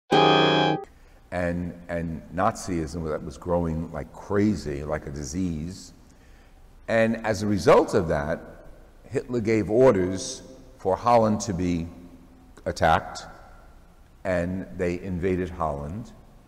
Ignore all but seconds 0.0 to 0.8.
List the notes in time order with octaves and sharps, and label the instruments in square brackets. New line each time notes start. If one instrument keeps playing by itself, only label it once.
[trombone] F#2 [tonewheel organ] D#3 [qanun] G4 G#4 [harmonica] C5 G5 G#5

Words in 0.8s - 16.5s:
and, and Nazism that was growing like crazy, like a disease. And as a result of that, Hitler gave orders for Holland to be attacked, and they invaded Holland,